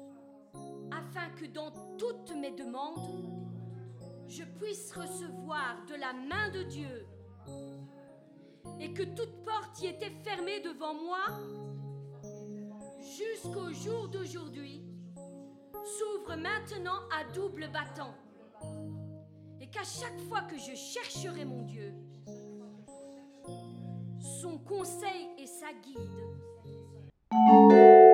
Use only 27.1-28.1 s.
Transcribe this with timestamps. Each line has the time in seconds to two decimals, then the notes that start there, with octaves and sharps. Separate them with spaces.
27.31 A3 F#5
27.46 G#3 C#4 A4 A#5
27.70 F#4 A4 A#4 C5 E5 F#5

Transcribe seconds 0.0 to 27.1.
afin que dans toutes mes demandes, je puisse recevoir de la main de Dieu et que toute porte qui était fermée devant moi, jusqu'au jour d'aujourd'hui, s'ouvre maintenant à double battant. Et qu'à chaque fois que je chercherai mon Dieu, son conseil et sa guide,